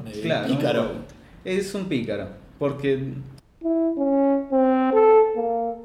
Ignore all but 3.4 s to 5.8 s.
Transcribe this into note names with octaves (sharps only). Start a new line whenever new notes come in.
E4
C#4
C4
A4
A#3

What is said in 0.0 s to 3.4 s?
Claro, Pícaro. Es un pícaro, porque